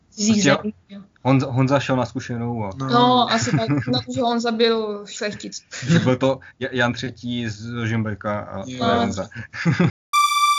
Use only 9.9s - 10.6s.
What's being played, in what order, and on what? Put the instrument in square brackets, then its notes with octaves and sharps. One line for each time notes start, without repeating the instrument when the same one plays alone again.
[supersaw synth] D6